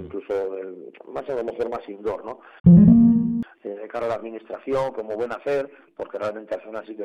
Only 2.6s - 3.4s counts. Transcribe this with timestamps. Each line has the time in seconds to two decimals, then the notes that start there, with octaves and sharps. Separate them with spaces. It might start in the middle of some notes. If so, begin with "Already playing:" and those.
2.66 F3
2.77 G#3
2.87 A#3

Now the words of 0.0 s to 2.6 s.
Incluso el, más a lo mejor más indoor, ¿no?